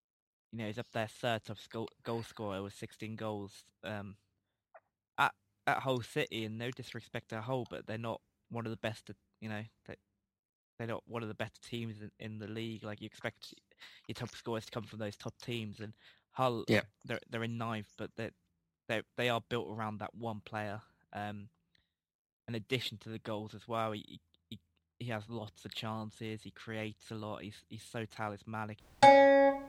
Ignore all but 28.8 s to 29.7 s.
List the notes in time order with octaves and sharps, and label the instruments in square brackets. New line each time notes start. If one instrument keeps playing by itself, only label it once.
[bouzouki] C#4